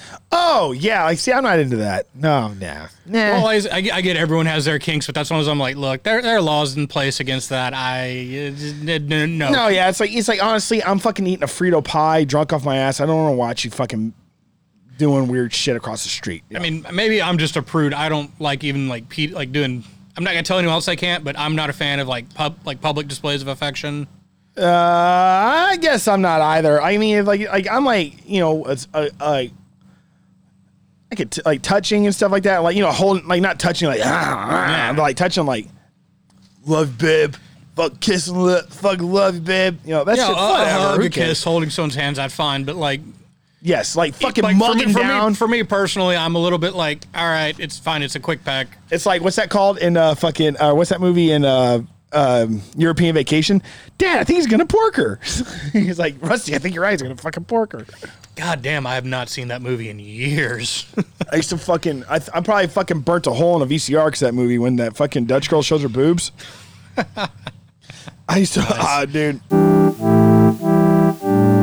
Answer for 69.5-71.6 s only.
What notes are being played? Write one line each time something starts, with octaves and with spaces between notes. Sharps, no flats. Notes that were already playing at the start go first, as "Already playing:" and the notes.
Already playing: E3 G3 D4 G4
A2 E3 A3 E4 G4
E3 G3 E4 G4
A2 G3 D4 G4